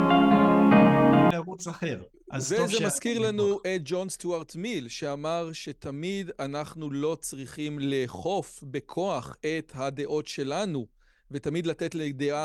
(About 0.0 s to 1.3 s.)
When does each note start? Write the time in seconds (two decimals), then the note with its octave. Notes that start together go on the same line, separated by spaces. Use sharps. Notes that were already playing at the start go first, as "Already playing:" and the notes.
Already playing: F3 G#3 C#4
0.10 F5
0.31 F3 G#3 C#4 F4
0.71 C#3 A#3 D#4 G#4
0.86 G#4
1.13 F3 G#3 D#4 F5